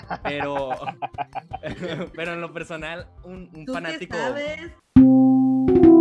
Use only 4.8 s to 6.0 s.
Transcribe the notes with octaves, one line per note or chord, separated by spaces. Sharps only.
C4
F#4
F4
E4